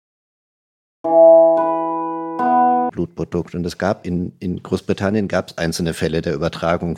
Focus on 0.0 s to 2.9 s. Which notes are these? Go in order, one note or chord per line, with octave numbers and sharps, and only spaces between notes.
E3
B4
B3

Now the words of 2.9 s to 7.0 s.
Blutprodukt. Und es gab in, in Großbritannien gab es einzelne Fälle der Übertragung